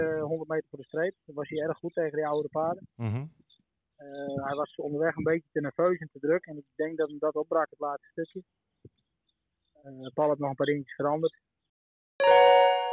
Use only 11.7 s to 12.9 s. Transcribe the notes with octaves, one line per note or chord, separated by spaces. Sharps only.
B4 C#5 F#5 A#5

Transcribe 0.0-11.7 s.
100 meter voor de streep. Dan was hij erg goed tegen die oude paarden. Mm -hmm. Hij was onderweg een beetje te nerveus en te druk. En ik denk dat hem dat opbrak het laatste stukje. Uh, Paul heeft nog een paar dingetjes veranderd